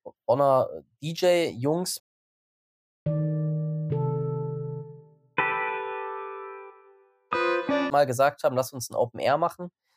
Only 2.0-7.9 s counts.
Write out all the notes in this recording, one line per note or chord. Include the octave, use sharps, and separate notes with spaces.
D#3 D5
C3 A4
G4 A4 B4
F4 B4 C5 D#6
C#4 D4 D5